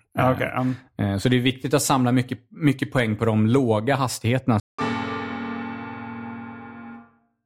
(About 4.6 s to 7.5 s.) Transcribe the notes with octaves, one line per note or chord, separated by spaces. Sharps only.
G1 A#2 C#3 A4 D6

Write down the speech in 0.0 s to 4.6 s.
Ja, okej. um, Eh, Så det är viktigt att samla mycket, mycket poäng på de låga hastigheterna